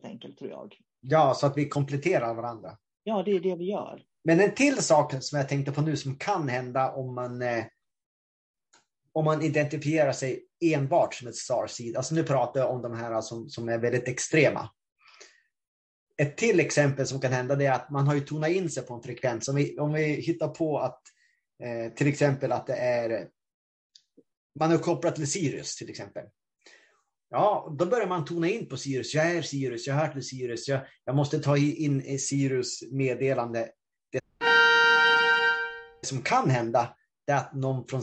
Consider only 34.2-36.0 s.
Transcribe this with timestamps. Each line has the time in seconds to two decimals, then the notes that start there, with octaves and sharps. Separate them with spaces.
34.42 A#4 G5